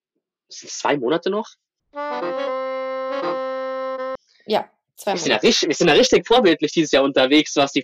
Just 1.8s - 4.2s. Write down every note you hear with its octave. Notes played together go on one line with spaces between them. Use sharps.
D4
B3
D#3 F3 C4
C#4
C4
C#4
D#3 F3 C4
C4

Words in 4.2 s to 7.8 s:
Ja. Zwei wir, sind ja richtig, wir sind ja richtig vorbildlich dieses Jahr unterwegs, was die